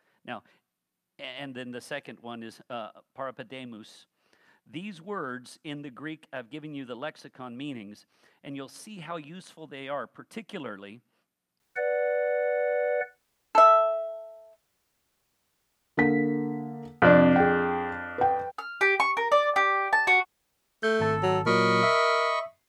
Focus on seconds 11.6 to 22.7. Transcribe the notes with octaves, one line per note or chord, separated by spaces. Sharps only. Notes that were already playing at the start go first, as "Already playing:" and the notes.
B4 D5 F#5
A4 E5
D3 A#3 B6
F2 C3 D4
G#4 G5
B4 G5
F6
G4
C#6
A#4
D5
G4
A5
F#4
A3 G6
G#1 A4 A5
F#3
A#2 F#3 A#4 D#5 B5 C#6
E5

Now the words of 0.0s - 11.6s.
Now, and then the second one is uh, these words in the Greek, I've given you the lexicon meanings, and you'll see how useful they are, particularly